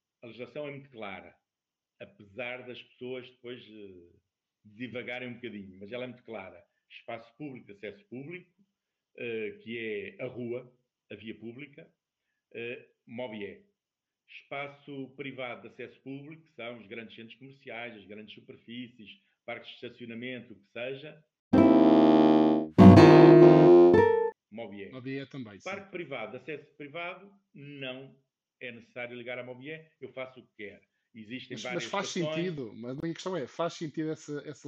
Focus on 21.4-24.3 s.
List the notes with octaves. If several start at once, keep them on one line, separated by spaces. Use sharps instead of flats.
D#2 C4 E4
B1 G2 B2 F#3
C2 D#3 E4 F4
F2
A4 A#4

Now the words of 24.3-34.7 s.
MOBIE. MOBIE também. Parque sim. privado, acesso privado, não é necessário ligar a MOBIE, eu faço o que quero. Existem mas, várias mas faz sentido, mas a minha questão é, faz sentido essa, essa